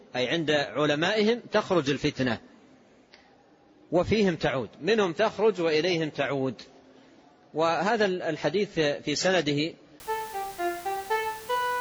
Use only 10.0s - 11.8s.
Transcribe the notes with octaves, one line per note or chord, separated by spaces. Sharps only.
A4
G4
F4
G4
A4
B4